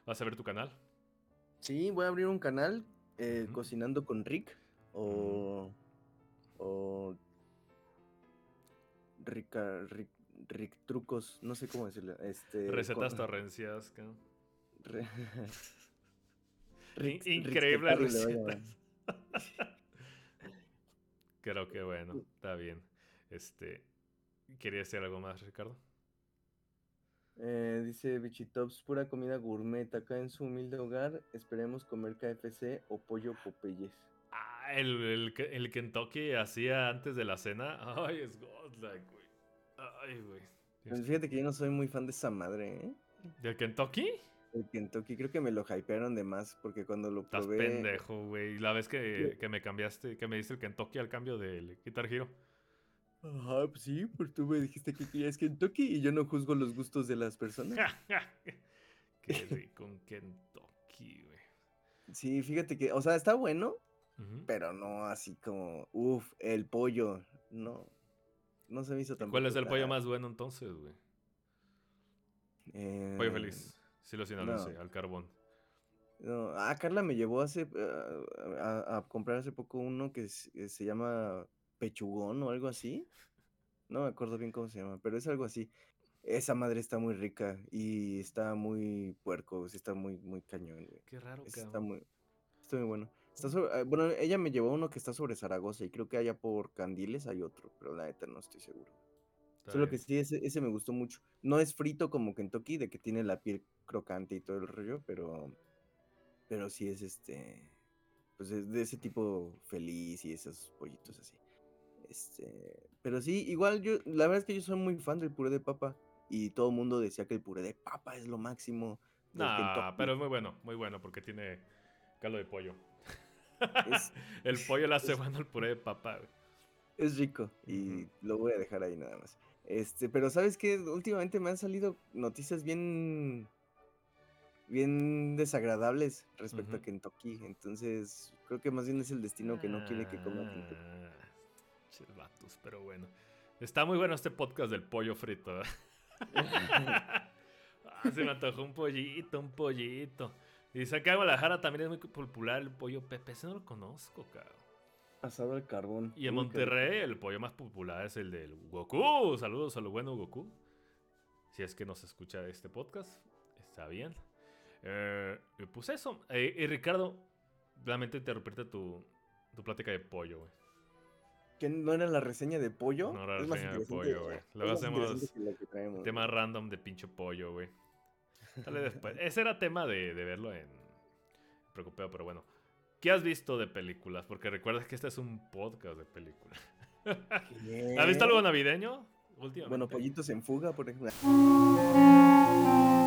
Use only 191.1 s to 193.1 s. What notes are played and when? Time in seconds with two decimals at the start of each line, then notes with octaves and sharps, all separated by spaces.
191.23 A#2 C#4
191.41 A#2
191.59 A#2
191.75 F3
191.93 F3 C#4
192.10 F3
192.27 F3
192.45 A#2
192.63 F3 C4
192.81 F3